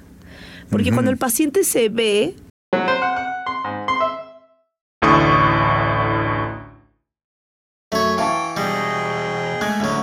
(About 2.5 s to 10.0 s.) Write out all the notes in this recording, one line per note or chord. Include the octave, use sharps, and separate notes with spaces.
F#3
C5
F#5
F#5
C6
G#2
C6
E5
A1 D2 A2 D4 C#6 D#6
F#2 A3 C#5 E5
E3 F5 G5 A5 C#6
E2 B2 G3 G#4 D#5 G5
G#3 A3 G#6
D2 A2 F#3 C#4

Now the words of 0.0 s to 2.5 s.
Porque cuando el paciente se ve,